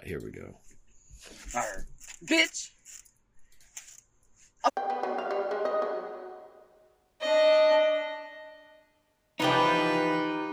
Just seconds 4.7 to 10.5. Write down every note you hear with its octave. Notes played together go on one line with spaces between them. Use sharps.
G5
B3
F#3
F5
G3
G#3
D#5
F#3
D4 D#5
E3 F3 D#4 G4 B4 G5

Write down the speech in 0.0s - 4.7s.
here we go. Alright. Bitch! I'll